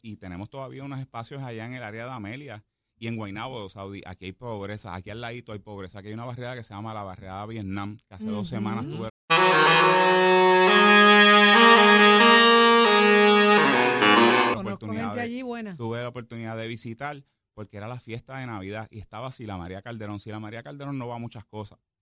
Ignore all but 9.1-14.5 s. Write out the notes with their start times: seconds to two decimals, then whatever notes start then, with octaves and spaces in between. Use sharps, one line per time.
9.30 E3
9.37 F#3
9.52 D#3
9.67 E3
9.81 F#3
10.68 G#3
11.55 A#3
11.76 G#3
11.98 G#3
12.20 A#3
12.85 G#3
13.58 D#3
13.65 C#3
13.73 B2
14.01 G#2
14.16 A#2
14.30 B2